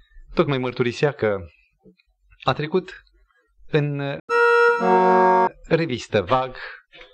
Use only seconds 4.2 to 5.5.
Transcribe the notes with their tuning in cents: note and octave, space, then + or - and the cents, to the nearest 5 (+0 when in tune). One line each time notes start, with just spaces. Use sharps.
A#4 +25 E6 +15
F#3 +0 A#3 +0